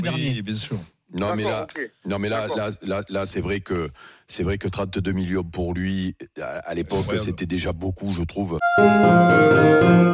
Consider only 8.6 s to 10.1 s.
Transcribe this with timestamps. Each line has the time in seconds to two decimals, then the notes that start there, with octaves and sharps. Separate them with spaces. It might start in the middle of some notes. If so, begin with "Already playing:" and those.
Already playing: F5
8.78 G#3
9.03 F3
9.29 D#3
9.51 F3
9.55 D#3
9.81 F3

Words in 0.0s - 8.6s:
dernier. Bien sûr. Non mais là, non mais là, là, là, là, c'est vrai que c'est vrai que 32 millions pour lui à, l'époque c'était déjà beaucoup, je trouve.